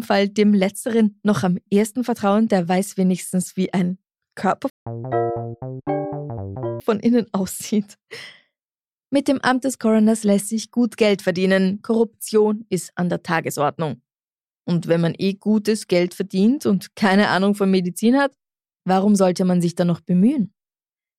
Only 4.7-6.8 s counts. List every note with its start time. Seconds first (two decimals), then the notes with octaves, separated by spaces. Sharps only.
4.86 A#2
5.04 C3
5.12 A#2 F4 A#4 D5 F5
5.36 A#2
5.62 C3
5.87 D3 D4 G4 D5 G5
6.12 D3
6.30 A#2
6.38 G2
6.56 C3
6.63 A#2 F4 D5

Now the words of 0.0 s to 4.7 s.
Fall dem Letzteren noch am ehesten vertrauen, der weiß wenigstens, wie ein Körper